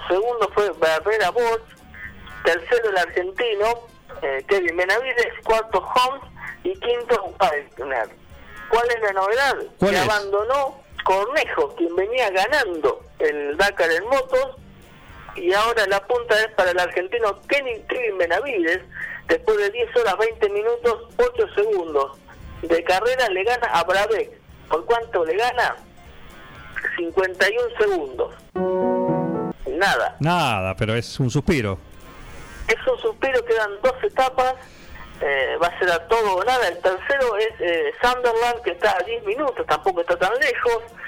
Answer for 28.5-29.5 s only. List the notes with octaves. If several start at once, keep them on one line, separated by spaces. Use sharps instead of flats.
F#3 F#4
B3
E3
A4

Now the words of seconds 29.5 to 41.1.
Nada. Nada, pero es un suspiro. Es un suspiro, quedan dos etapas. eh, va a ser a todo o nada. El tercero es eh, Sunderland, que está a 10 minutos, tampoco está tan lejos.